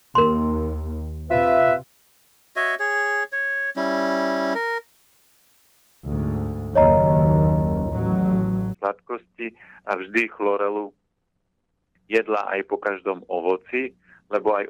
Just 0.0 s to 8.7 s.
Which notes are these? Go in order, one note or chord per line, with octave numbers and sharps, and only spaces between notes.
D#2 A#4 C6
C3 F4 B4 E5
F#4 C#5 D#5 E5
G#4 C#5
C#5
G3 C#4 E4
A#4
D2 G#2
F#1 D#2 C#5 D#5 A#5
A1 F#3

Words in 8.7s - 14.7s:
sladkosti a vždy chlorelu jedla aj po každom ovoci, lebo aj